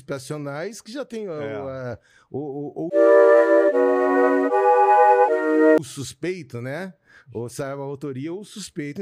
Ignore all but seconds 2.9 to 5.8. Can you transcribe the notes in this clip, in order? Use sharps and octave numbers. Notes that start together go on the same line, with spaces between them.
E4 G4 A#4 D5
C#4 F#4 B4 D#5
G4 B4 D#5 G#5
D#4 F#4 A#4 D#5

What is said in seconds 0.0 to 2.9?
passionais que já tem o- É. ou